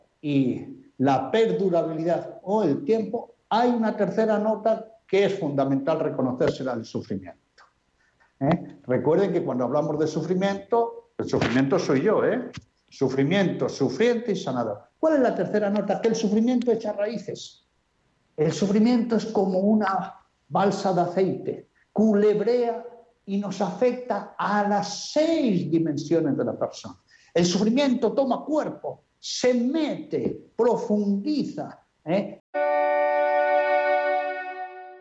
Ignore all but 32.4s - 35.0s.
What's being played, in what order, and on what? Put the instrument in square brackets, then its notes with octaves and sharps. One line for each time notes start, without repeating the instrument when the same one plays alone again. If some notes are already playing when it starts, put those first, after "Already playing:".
[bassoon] D4 [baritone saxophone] F#4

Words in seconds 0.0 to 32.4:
y la perdurabilidad o el tiempo, hay una tercera nota que es fundamental reconocérsela al sufrimiento. ¿eh? Recuerden que cuando hablamos de sufrimiento, el sufrimiento soy yo, ¿eh? Sufrimiento, sufriente y sanador. ¿Cuál es la tercera nota? Que el sufrimiento echa raíces. El sufrimiento es como una balsa de aceite, culebrea y nos afecta a las seis dimensiones de la persona. El sufrimiento toma cuerpo, se mete, profundiza, ¿eh?